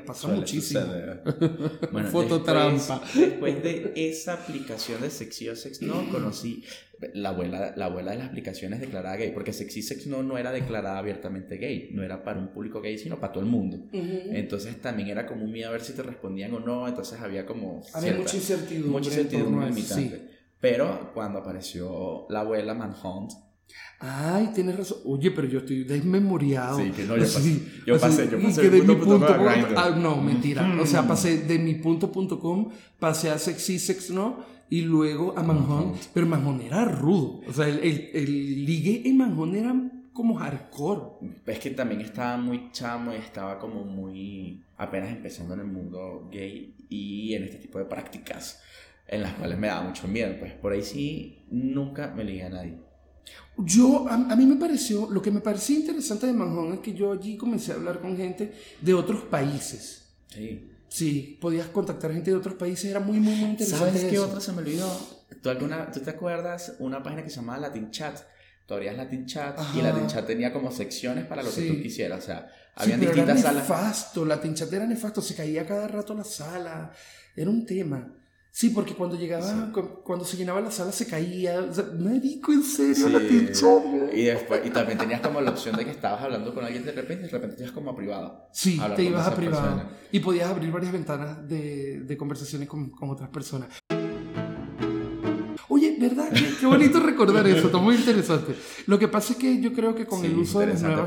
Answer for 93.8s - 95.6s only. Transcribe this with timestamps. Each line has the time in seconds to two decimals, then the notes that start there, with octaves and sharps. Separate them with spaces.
93.90 E3 A3 E4 G#4
94.12 B1
94.34 A2 E3 A3
94.56 C#2
94.78 B2 A3 E4 G#4
95.01 A1
95.23 A2 F#3 A3 D#4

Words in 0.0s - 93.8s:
Pasa Suele muchísimo. Bueno, Fototrampa. Después, después de esa aplicación de Sexy o Sex No, conocí la abuela, la abuela de las aplicaciones declarada gay, porque Sexy Sex No no era declarada abiertamente gay, no era para un público gay, sino para todo el mundo. Ujú. Entonces también era como un miedo a ver si te respondían o no, entonces había como Había cierta- mucha incertidumbre. mucha incertidumbre limitante. sí. Pero cuando apareció la abuela Manhunt, Ay, tienes razón. Oye, pero yo estoy desmemoriado. Sí, que no, yo Así, pasé- yo pasé- yo y pasé que de mi punto punto ah, no, mentira. Mm. O sea, pasé de mi punto.com, pasé a Sexy Sex No y luego a. Manhunt. Pero Manhunt era rudo. O sea, el, el, el ligue en Manhunt era como hardcore. es que también estaba muy chamo y estaba como muy apenas empezando en el mundo gay y en este tipo de prácticas en las cuales me daba mucho miedo. Pues por ahí sí nunca me ligué a nadie. Yo, a, a mí me pareció, lo que me parecía interesante de Manhunt es que yo allí comencé a hablar con gente de otros países. Sí. Sí, podías contactar gente de otros países, era muy, muy, muy interesante. ¿Sabes qué otra se me olvidó? ¿Tú, alguna, ¿Tú te acuerdas una página que se llamaba Latin Chat? Todavía es Latin Chat y. Latin Chat tenía como secciones para lo que Sí. tú quisieras. O sea, Sí, habían pero distintas era salas. nefasto, la tinchat era nefasto, se caía cada rato la sala, era un tema. Sí, porque cuando llegaba, Sí. cu- cuando se llenaba la sala se caía, o sea, marico, en serio, Sí. la. Y después, y también tenías como la opción de que estabas hablando con alguien de repente y de repente te ibas como a privado. Sí, te ibas a privado persona. y podías abrir varias ventanas de, de conversaciones con, con otras personas.